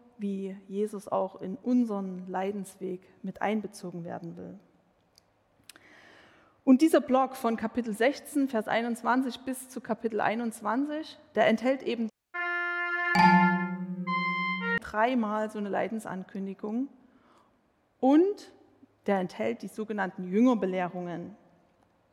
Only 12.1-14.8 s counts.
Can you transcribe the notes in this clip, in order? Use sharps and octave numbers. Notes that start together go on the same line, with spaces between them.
F4
F3 F#3 G#5 A5
C6
A#4